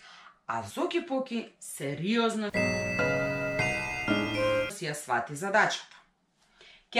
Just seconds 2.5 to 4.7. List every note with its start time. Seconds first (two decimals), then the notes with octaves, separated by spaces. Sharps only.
2.54 B1 G#2 F#3 D#5 B6 C7 E7
2.99 C#3 B4 D#5 F6
3.59 C2 C7 D#7 F7
4.08 A2 G#3 D4 D#4 F6
4.35 C5 D7